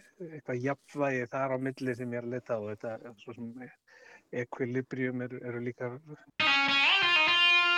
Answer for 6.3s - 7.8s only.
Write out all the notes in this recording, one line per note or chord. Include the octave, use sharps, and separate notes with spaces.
D#4
C#4
C#4
G4
F4
D#4
F4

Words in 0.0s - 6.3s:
eitthvað jafnvægi þar á milli sem ég er að leta á. Þetta er svo sem ekvilibrium eru er líka,